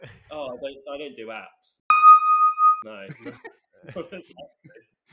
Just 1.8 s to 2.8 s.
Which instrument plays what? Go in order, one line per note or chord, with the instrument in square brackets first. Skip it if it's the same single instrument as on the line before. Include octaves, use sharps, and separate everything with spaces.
[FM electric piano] D#6